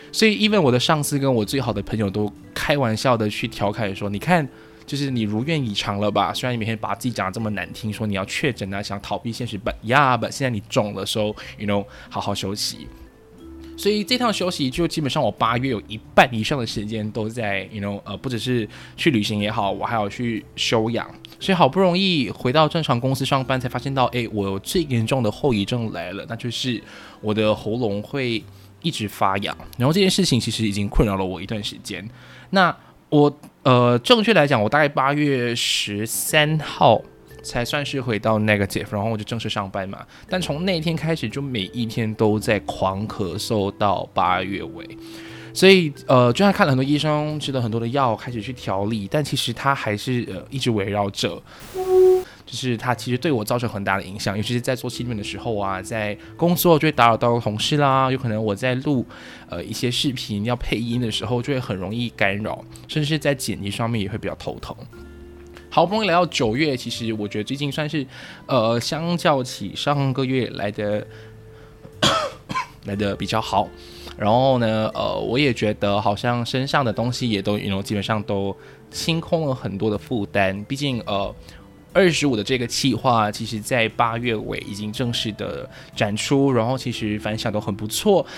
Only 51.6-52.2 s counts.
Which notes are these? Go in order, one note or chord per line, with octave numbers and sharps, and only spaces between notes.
F#4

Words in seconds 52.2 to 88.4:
就是它其实对我造成很大的影响，尤其是在做新闻的时候啊，在工作就会打扰到同事啦，有可能我在录呃一些视频要配音的时候，就会很容易干扰，甚至在剪辑上面也会比较头疼。好不容易来到九月，其实我觉得最近算是呃相较起上个月来的来的比较好。然后呢，呃，我也觉得好像身上的东西也都，you know，基本上都 清空了很多的负担。毕竟，呃。二十五的这个企划，其实在八月尾已经正式的展出，然后其实反响都很不错，